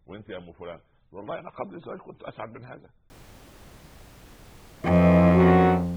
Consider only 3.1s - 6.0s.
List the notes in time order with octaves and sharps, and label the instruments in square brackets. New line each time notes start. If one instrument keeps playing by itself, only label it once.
[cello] F2 [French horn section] E3 F4 D#5
[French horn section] F#2 F#4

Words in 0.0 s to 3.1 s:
وأنت يا أم فلان؟ والله أنا قبل الزواج كنت أسعد من هذا